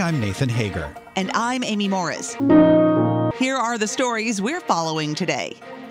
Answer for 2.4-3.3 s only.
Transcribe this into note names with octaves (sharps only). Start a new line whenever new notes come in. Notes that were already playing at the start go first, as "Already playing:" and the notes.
Already playing: A#2 C#4
F3 D#4
A#2